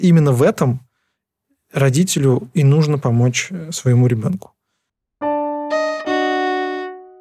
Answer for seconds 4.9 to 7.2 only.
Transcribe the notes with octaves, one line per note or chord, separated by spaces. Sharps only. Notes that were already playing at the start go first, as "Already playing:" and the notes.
D4 D5 A5
D#5
D4 F#4 D#5